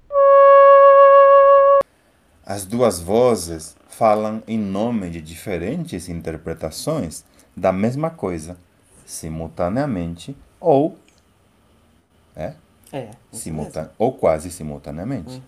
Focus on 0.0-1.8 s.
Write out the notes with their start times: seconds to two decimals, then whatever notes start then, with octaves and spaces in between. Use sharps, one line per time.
0.13 C#5